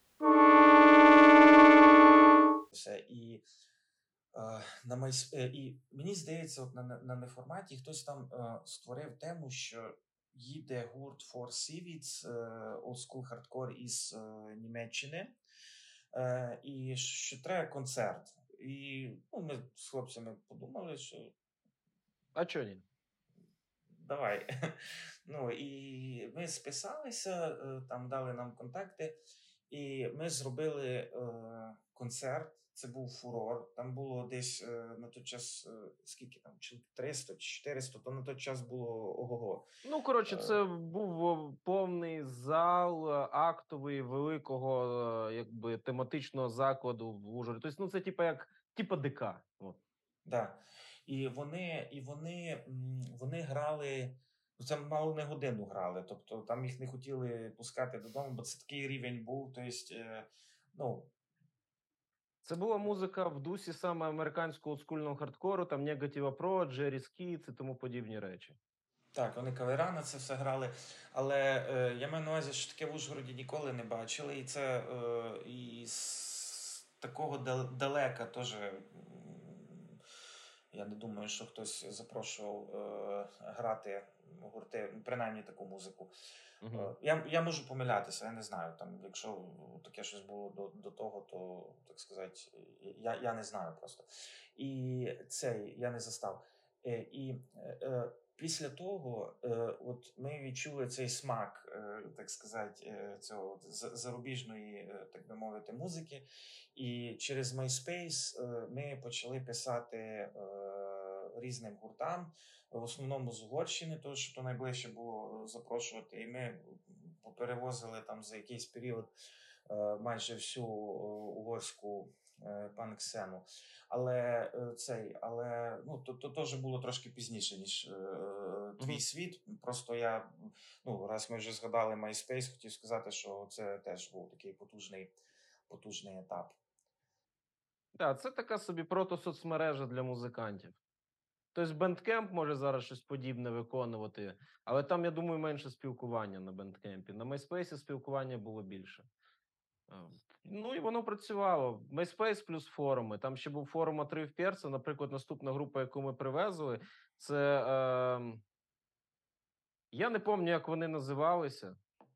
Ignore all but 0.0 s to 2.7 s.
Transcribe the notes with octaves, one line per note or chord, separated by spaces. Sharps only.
D4 D#4 G#4 A4 C#6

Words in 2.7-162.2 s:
все. І Е, на майс... е, і мені здається, от на, на, неформаті хтось там створив тему, що їде гурт For е, Old School Hardcore із Німеччини, е, і що треба концерт. І ну, ми з хлопцями подумали, що А чого ні? давай. Ну і ми списалися, е, там дали нам контакти, і ми зробили е, концерт. Це був фурор. Там було десь е, на той час, е, скільки там, чоловік 300 чи 400, то на той час було ого-го. Ну, коротше, Е. це був е, повний зал е, актовий великого, якби тематичного закладу в Ужгороді. Тобто, ну це типу як типу ДК. От. Да. І вони, і вони, вони грали. ну, Це мало не годину грали. Тобто там їх не хотіли пускати додому, бо це такий рівень був. Тобто, ну, Це була музика в дусі саме американського олдскульного хардкору, там Негатіва Про, Джері Скіц і тому подібні речі. Так, вони кавера на це все грали. Але е, я маю на увазі, що таке в Ужгороді ніколи не бачили. І це е, і з такого далека теж. Я не думаю, що хтось запрошував е, грати гурти, принаймні таку музику. Угу. Е, Я, я можу помилятися, я не знаю. Там, якщо таке щось було до, до того, то так сказати, я, я не знаю просто. І цей я не застав. Е, І е, е, після того, е, от ми відчули цей смак, е, так сказати, е, цього зарубіжної, так би мовити, музики. І через MySpace ми почали писати. Різним гуртам, в основному з Угорщини, тому що то найближче було запрошувати. І ми перевозили там за якийсь період майже всю е, угорську е, панк-сцену. Але е, цей, але ну то, то теж було трошки пізніше, ніж е, твій Мгм. світ. Просто я, ну, раз ми вже згадали MySpace, хотів сказати, що це теж був такий потужний, потужний етап. Так, це така собі протосоцмережа для музикантів. Тобто Bandcamp може зараз щось подібне виконувати, але там, я думаю, менше спілкування на Bandcamp. На MySpace спілкування було більше. Ну і воно працювало. MySpace плюс форуми. Там ще був форум «Отрив перця. Наприклад, наступна група, яку ми привезли, це. Е, я не пам'ятаю, як вони називалися.